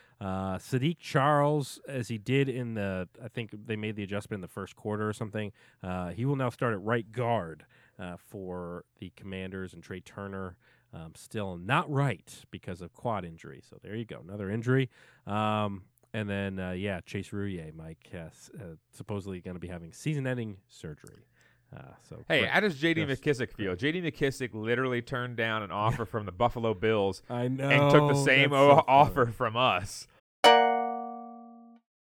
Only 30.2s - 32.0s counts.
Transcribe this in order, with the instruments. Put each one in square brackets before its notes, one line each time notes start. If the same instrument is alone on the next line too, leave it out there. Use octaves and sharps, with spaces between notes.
[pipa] A#3 D5 F#5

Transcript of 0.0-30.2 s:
Uh, Saahdiq Charles, as he did in the, I think they made the adjustment in the first quarter or something. Uh, he will now start at right guard uh, for the Commanders, and Trai Turner um, still not right because of quad injury. So there you go, another injury. Um, and then uh, yeah, Chase Roullier, Mike, uh, uh, supposedly going to be having season-ending surgery. Uh, so Hey, how does J.D. McKissic feel? J.D. McKissic literally turned down an offer from the Buffalo Bills I know and took the same o- so offer from us.